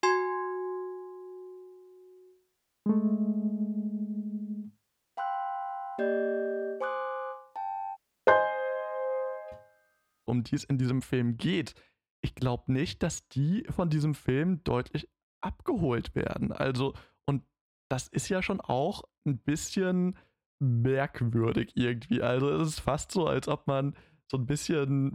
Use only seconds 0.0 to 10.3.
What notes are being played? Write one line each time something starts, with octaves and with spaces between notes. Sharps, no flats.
F#4 G#5 C6 G#6
G#3 A3
F5 G5 B5 C6 E6 F#6
A#3 G4 D5 D#5 G6
C5 G#5 C6 D6 D#6 F#6
G5 A5
C5 D#5 G#5 C6 G6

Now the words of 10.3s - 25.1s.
um die es in diesem Film geht, ich glaube nicht, dass die von diesem Film deutlich abgeholt werden. Also, und das ist ja schon auch ein bisschen merkwürdig irgendwie. Also, es ist fast so, als ob man so ein bisschen